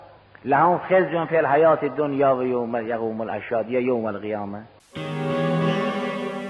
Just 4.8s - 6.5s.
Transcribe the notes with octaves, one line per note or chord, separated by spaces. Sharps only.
D#3 G#3 B3 G4 C#5
E3
E3
G3